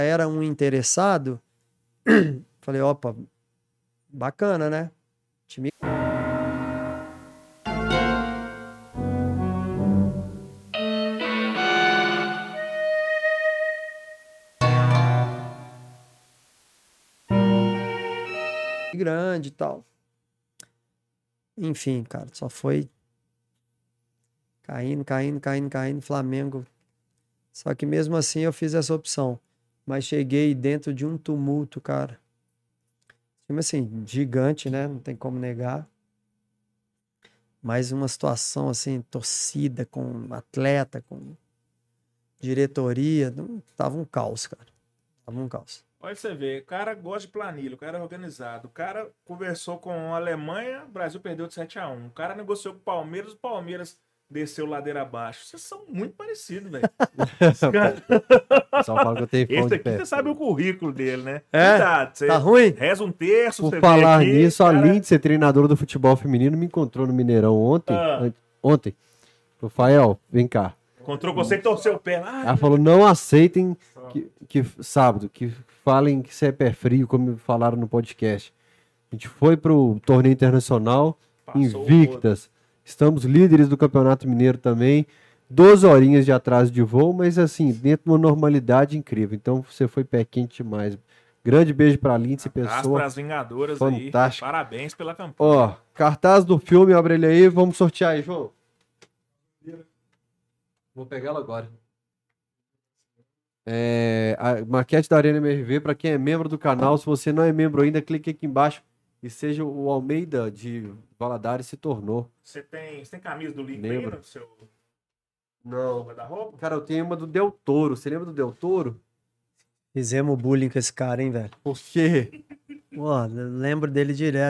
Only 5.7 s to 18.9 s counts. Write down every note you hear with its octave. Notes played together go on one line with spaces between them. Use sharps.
F1 B1 E2 C4 D#4
A1 A3 F5
A#3 C5 F#5
F#1 B3
F#3
F#1 G2
A3 D#5
A3 E4 B4
E3 G#3 F4 D5 F#5
D#5
B2 D#3 F#4 A5
F4 D5
A#2 G3 F#4 A#4
G5
D#5 E6